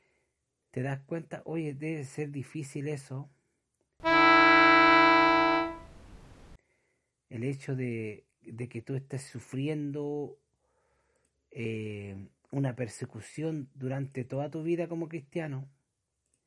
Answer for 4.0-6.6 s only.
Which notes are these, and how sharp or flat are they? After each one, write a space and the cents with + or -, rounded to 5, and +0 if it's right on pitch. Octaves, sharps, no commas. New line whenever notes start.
D#3 -40 E4 +5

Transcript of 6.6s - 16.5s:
El hecho de, que tú estés sufriendo eh, una persecución durante toda tu vida como cristiano.